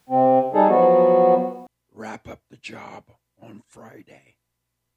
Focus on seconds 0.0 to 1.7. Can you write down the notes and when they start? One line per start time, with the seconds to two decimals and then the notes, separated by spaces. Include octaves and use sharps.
0.09 C3 C4
0.54 G3 D#4 G#4 A4
0.69 F3 F#3 B3 F#4